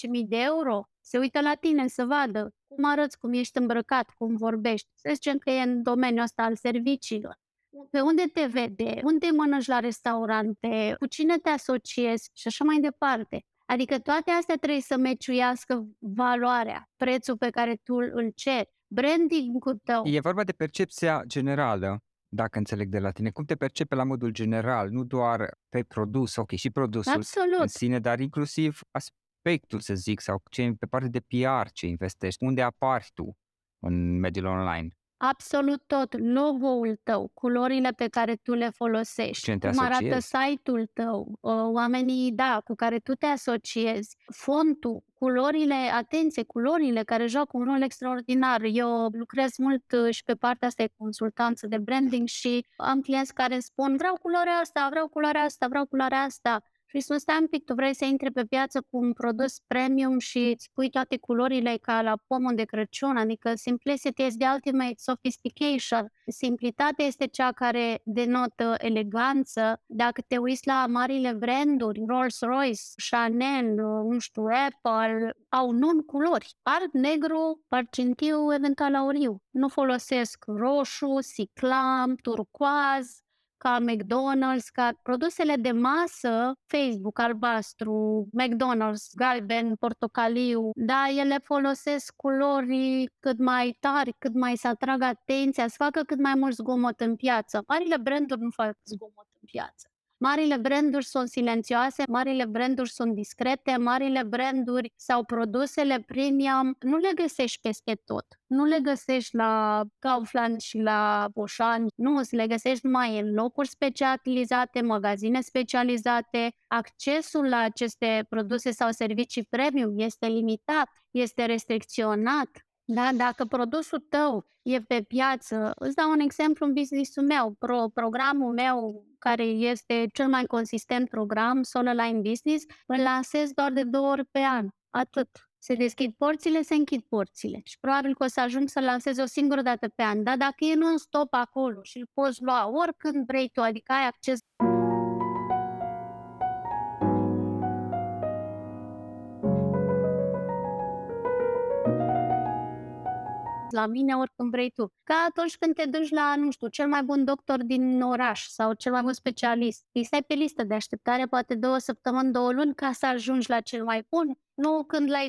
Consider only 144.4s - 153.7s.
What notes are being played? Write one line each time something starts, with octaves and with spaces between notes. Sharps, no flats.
A#2 F#3 A#3 F4 B5
G#5
A#5
B5
B5
F#5
F5
F#5
A#5
G#5
G#2 F#3 B3 G#5
F#5
F5
D#5
F#2 C#3 G#3 C#5
B4
B4
D#5
C#5
B4
A#5
G#5
G#5
A#4
B4
A#4
B4
C#5
B2 A#3 D#4 D#5
F5
F#5
F5
F#5
G#5
F#5
G#5
A#5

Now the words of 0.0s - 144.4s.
de euro, se uită la tine să vadă cum arăți, cum ești îmbrăcat, cum vorbești. Să zicem că e în domeniul ăsta al serviciilor pe unde te vede, unde mănânci la restaurante, cu cine te asociezi și așa mai departe. Adică toate astea trebuie să meciuiască valoarea, prețul pe care tu îl ceri, branding-ul tău. E vorba de percepția generală, dacă înțeleg de la tine. Cum te percepe la modul general, nu doar pe produs, ok, și produsul Absolut. în sine, dar inclusiv aspectul, să zic, sau ce pe partea de PR ce investești, unde apari tu în mediul online. Absolut tot, logo-ul tău, culorile pe care tu le folosești, cum arată site-ul tău, oamenii, da, cu care tu te asociezi, fontul, culorile, atenție, culorile care joacă un rol extraordinar. Eu lucrez mult uh, și pe partea asta de consultanță de branding și am clienți care spun vreau culoarea asta, vreau culoarea asta, vreau culoarea asta. Și spun, stai un pic, tu vrei să intri pe piață cu un produs premium și îți pui toate culorile ca la pomul de Crăciun, adică simplicity is the ultimate sophistication. Simplitatea este cea care denotă eleganță. Dacă te uiți la marile branduri, Rolls-Royce, Chanel, nu știu, Apple, au non-culori. Alb, negru, argintiu, eventual auriu. Nu folosesc roșu, siclam, turcoaz, ca McDonald's, ca produsele de masă, Facebook albastru, McDonald's galben, portocaliu, da, ele folosesc culori cât mai tari, cât mai să atragă atenția, să facă cât mai mult zgomot în piață. Marile branduri nu fac zgomot în piață. Marile branduri sunt silențioase, marile branduri sunt discrete, marile branduri sau produsele premium nu le găsești peste tot. Nu le găsești la Kaufland și la Boșani, nu, le găsești numai în locuri specializate, magazine specializate. Accesul la aceste produse sau servicii premium este limitat, este restricționat. Da? Dacă produsul tău e pe piață, îți dau un exemplu în business-ul meu, pro, programul meu care este cel mai consistent program, Solo Line Business, îl lansez doar de două ori pe an. Atât. Se deschid porțile, se închid porțile. Și probabil că o să ajung să lansez o singură dată pe an. Dar dacă e non-stop acolo și îl poți lua oricând vrei tu, adică ai acces